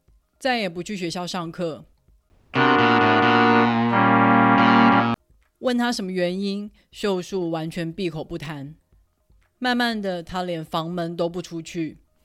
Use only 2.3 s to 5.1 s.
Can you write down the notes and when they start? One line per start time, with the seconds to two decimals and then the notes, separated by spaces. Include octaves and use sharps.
2.55 C3 B3 D4 F#4 A#4
2.79 A#2
3.01 A2
3.22 A#2
3.91 G3 A#3 C#4
4.58 A#2
4.92 A#2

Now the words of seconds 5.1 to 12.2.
问他什么原因，秀树完全闭口不谈。慢慢的，他连房门都不出去。